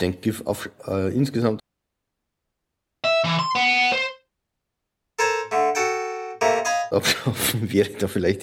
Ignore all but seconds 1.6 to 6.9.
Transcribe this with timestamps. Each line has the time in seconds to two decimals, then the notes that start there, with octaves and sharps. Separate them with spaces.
3.05 E5
3.25 E3
3.39 C6
3.56 B3
3.92 C5
5.19 A4 A#4 C5 G#5 A5
5.51 D3 A3
5.75 F#4 A4 F#5 G5
6.41 C3 A3 A#3 A#4
6.65 D#5 F5 G#5 B5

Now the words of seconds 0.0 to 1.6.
denke, GIF auf, äh, insgesamt